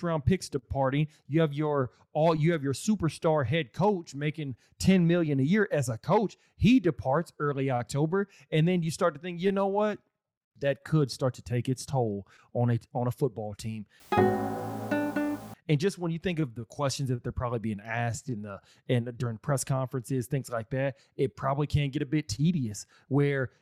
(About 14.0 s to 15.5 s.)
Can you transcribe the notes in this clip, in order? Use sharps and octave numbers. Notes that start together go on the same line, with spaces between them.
G#4
A1 G#2 G#3 B3 F#4
D4
D4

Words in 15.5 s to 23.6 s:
And just when you think of the questions that they're probably being asked in the and during press conferences, things like that, it probably can get a bit tedious where